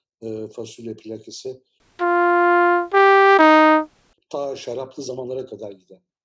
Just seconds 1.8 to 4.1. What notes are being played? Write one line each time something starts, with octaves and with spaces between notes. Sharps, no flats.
F4
G4
D#4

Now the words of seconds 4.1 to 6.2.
ta şaraplı zamanlara kadar gider.